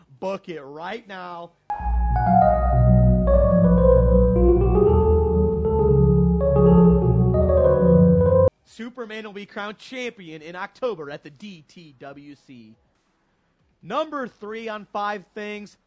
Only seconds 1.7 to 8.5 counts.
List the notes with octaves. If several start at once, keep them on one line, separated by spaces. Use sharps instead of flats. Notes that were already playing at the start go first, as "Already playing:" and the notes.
Already playing: G#5
A#1
A#1
A#2
F#5
F#3 F5
B1 D#5
B1
B2
F#3
A#1
A#1
C#5
G#2 D5
F3
B1 B4
B1 C5
B4
A#2
F#3
A#1
A#1 F4
F#4
A#2 G4
F#3 G#4
D#2 A4
D#2
D#3
F#3
C#2
C#2 A4
C#3 G#4
F3
C#2
C#2
C#3 C#5
F3 G#4
A4
C2
G#4
C2
B2 F#4
F#3
D#2 D#5
D5
D#2 C#5
C5
D3 B4
F3
F#2
F#2
B4
D#3 C5